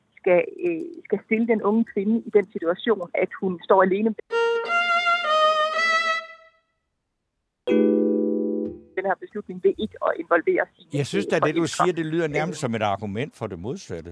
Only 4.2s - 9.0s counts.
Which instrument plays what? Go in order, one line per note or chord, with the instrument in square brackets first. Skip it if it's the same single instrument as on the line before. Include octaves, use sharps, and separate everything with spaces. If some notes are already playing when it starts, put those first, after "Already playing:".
[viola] A#4
F5
D#5
E5
[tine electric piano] A3 D#4 F4 G4 G#4 B4